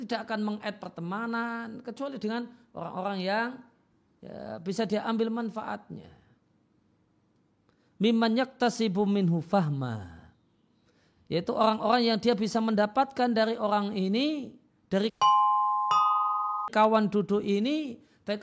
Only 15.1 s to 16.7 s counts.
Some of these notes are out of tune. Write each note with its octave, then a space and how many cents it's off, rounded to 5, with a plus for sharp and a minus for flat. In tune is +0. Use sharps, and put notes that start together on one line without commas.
G#5 +10 C6 +0
A5 +40 C6 -35 D#6 +0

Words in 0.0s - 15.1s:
tidak akan menged pertemanan kecuali dengan orang-orang yang ya, bisa dia ambil manfaatnya. Mimman yaktasibu minhu fahma. Yaitu orang-orang yang dia bisa mendapatkan dari orang ini dari